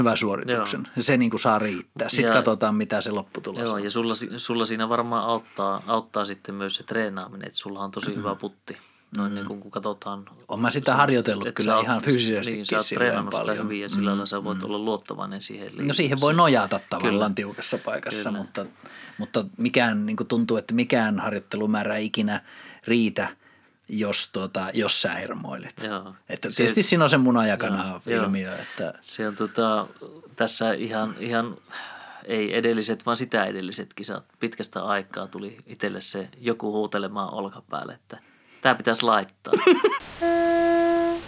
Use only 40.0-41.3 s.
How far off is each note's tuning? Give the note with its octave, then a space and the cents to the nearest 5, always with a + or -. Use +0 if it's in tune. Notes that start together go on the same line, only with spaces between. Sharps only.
E4 +45